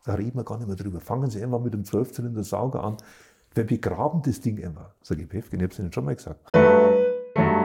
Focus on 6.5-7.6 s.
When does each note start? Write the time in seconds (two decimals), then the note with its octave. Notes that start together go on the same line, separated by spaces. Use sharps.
6.54 G2 F#3 A3 B4
7.36 G2 F#3 A3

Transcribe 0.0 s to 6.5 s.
Da reden wir gar nicht mehr drüber. Fangen Sie einfach mit dem 12-Zylinder Sauger an. Wir begraben das Ding einfach. Sag ich, Pefken, ich habe es Ihnen schon mal gesagt.